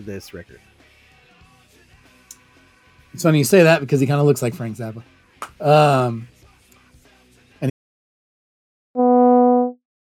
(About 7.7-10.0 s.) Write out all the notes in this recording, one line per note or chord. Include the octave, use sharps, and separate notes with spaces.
B3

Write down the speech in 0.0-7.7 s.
this record. it's funny you say that because he kind of looks like Frank Zappa, um, and